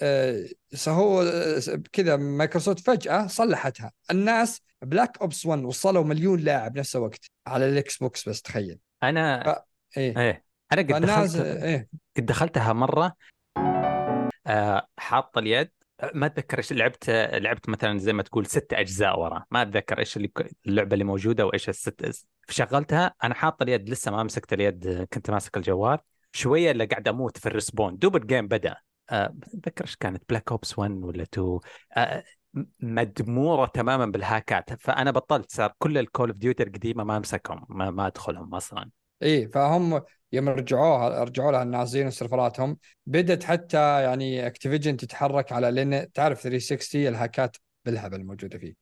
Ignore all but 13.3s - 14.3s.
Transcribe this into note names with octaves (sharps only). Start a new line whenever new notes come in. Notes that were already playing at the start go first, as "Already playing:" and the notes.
D2 C#3 F#3 G#5
F#5
E5
D5 F#5
B2 A3 C#4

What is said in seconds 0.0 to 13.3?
فهو آه، كذا مايكروسوفت فجأة صلحتها. الناس بلاك اوبس 1 وصلوا مليون لاعب نفس الوقت على الاكس بوكس بس تخيل. أنا ف... إيه, إيه. أنا قد دخلت إيه؟ قد دخلتها مرة